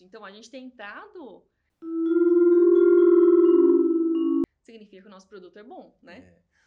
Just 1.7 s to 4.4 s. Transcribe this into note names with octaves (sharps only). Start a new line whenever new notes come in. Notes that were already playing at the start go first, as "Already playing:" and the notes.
E4
F4
F4
G4
F4
E4
E4
C#4
E4
C#4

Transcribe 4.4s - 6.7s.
significa que o nosso produto é bom, né? É.